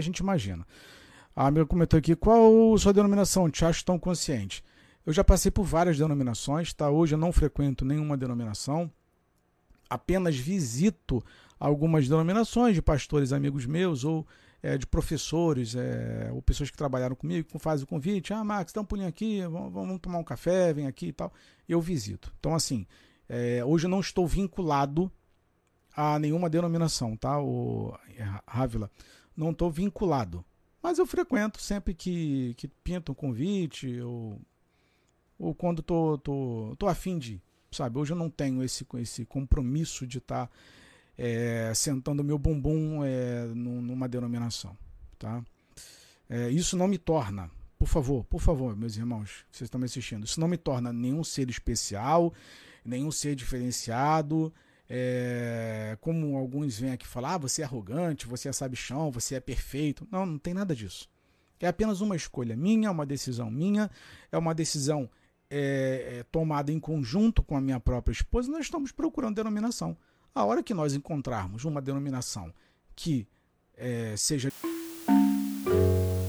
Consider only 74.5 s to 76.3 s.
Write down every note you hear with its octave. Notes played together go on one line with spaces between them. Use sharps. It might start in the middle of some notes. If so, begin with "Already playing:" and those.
E4
G#3 C#4
F#2 F#4 G#4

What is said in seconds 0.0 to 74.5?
gente imagina. A amiga comentou aqui: qual sua denominação? Te acho tão consciente. Eu já passei por várias denominações, tá? Hoje eu não frequento nenhuma denominação. Apenas visito algumas denominações de pastores amigos meus ou é, de professores é, ou pessoas que trabalharam comigo, que fazem o convite. Ah, Max, dá um pulinho aqui, vamos, vamos, tomar um café, vem aqui e tal. Eu visito. Então, assim, é, hoje eu não estou vinculado a nenhuma denominação, tá, o Rávila? Não estou vinculado. Mas eu frequento sempre que, que pinta um convite ou, ou quando tô, tô, tô afim de, sabe? Hoje eu não tenho esse, esse compromisso de estar tá, é, sentando meu bumbum é, numa denominação, tá? É, isso não me torna, por favor, por favor, meus irmãos, vocês estão me assistindo, isso não me torna nenhum ser especial, nenhum ser diferenciado, é, como alguns vêm aqui falar, ah, você é arrogante, você é sabichão, você é perfeito. Não, não tem nada disso. É apenas uma escolha minha, é uma decisão minha, é uma decisão é, é, tomada em conjunto com a minha própria esposa. Nós estamos procurando denominação. A hora que nós encontrarmos uma denominação que é, seja